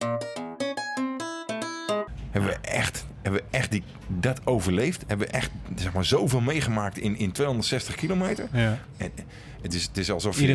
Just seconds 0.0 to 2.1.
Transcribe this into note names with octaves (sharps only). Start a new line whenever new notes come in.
A#2
A#4
E2
C#4
G#5
C4
E4
A3
E4
G#3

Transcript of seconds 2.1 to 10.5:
Hebben we echt, hebben we echt die, dat overleefd? Hebben we echt zeg maar, zoveel meegemaakt in, in 260 kilometer? Ja. En, het, is, het is alsof Ieder je...